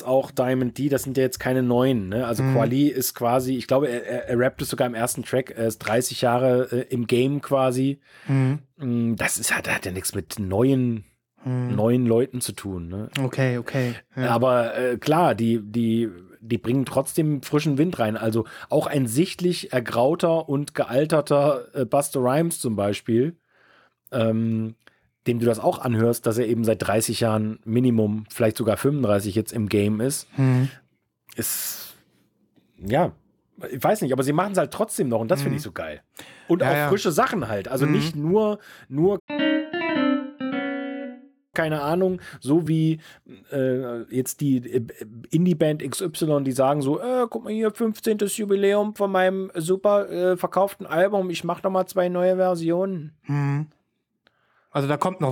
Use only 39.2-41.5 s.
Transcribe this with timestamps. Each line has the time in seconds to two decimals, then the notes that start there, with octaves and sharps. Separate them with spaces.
39.30 D4
39.39 C#4 D#4
39.73 F4
39.81 E4
39.89 D#4
39.95 C4 D4
40.41 C4
40.52 B3 C#4